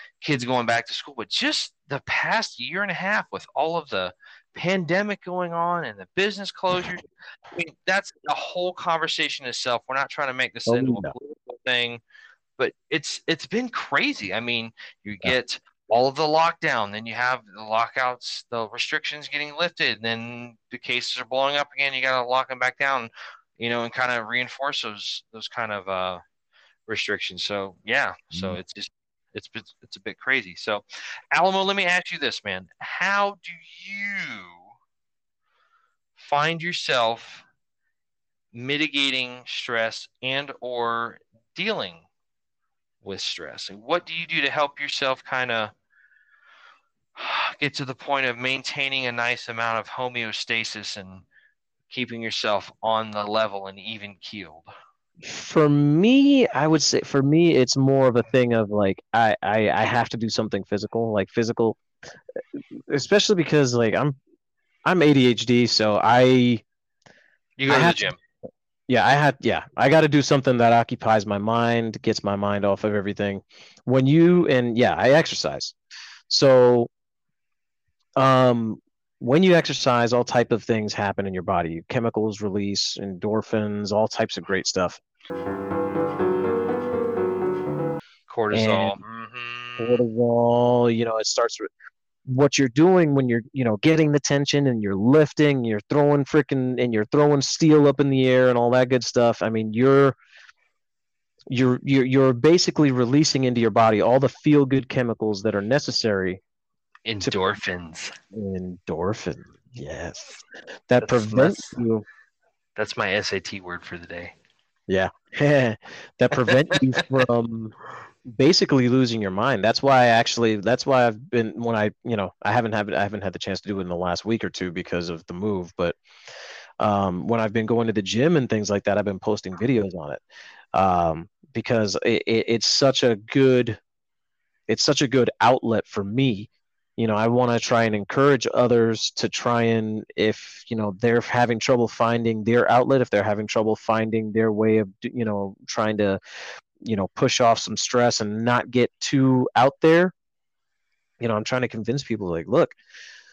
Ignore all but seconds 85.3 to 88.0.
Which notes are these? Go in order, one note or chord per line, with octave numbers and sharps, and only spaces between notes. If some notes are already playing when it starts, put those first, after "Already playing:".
Already playing: F#2 E3
G2
G2 E3
D3 E3
G2 F#3
G2 A#3
E3 B3
G2 A#3
G2 F#3
D3 F#3
D2
E3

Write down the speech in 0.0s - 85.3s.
kids going back to school, but just the past year and a half with all of the pandemic going on and the business closures. I mean, that's a whole conversation itself. We're not trying to make this oh, into a political thing, but it's it's been crazy. I mean, you get all of the lockdown. Then you have the lockouts, the restrictions getting lifted. Then the cases are blowing up again. You got to lock them back down, you know, and kind of reinforce those those kind of uh, restrictions. So yeah, so mm-hmm. it's just it's it's a bit crazy. So Alamo, let me ask you this, man: How do you find yourself mitigating stress and or dealing with stress and what do you do to help yourself kind of get to the point of maintaining a nice amount of homeostasis and keeping yourself on the level and even keeled? For me, I would say for me, it's more of a thing of like I, I I have to do something physical, like physical, especially because like I'm I'm ADHD, so I you go I to the gym. To, yeah, I had yeah, I got to do something that occupies my mind, gets my mind off of everything. When you and yeah, I exercise. So um, when you exercise, all type of things happen in your body. Chemicals release, endorphins, all types of great stuff.